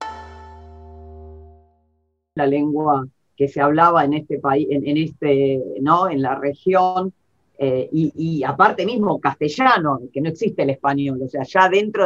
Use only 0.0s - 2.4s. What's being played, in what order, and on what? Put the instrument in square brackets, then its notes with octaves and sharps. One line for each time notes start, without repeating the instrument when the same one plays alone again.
[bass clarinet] D#2 [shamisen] A4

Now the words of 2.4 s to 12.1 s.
la lengua que se hablaba en este país, en, este, ¿no? En la región, eh, y, aparte mismo castellano, que no existe el español, o sea, ya dentro